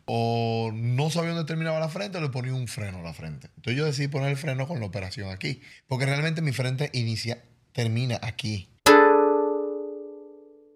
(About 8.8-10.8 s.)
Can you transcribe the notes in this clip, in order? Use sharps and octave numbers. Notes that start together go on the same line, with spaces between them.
D4 G#4 A4 B4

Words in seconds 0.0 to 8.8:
O no sabía dónde terminaba la frente o le ponía un freno a la frente. Entonces yo decidí poner el freno con la operación aquí. Porque realmente mi frente inicia, termina aquí.